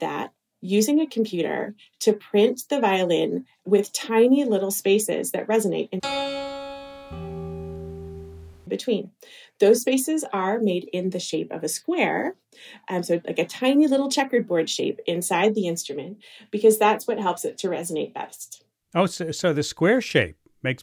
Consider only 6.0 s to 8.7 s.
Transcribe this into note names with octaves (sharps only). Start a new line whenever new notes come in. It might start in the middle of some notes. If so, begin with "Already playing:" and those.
C#4 C#6 E6
E2 G4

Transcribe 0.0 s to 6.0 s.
that using a computer to print the violin with tiny little spaces that resonate in